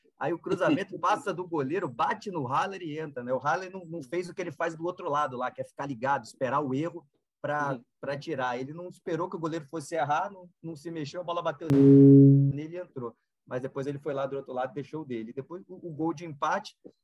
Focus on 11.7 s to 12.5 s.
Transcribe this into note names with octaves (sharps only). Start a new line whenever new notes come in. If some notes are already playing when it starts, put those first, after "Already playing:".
Already playing: C#3